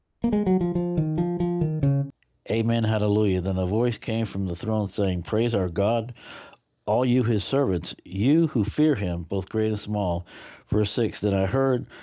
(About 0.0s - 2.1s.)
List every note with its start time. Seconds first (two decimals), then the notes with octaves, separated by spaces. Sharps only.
0.24 A#3
0.33 G#3
0.47 F#3
0.61 F3
0.75 F3
0.97 D#3
1.18 F3
1.40 F3
1.61 D#3
1.83 C#3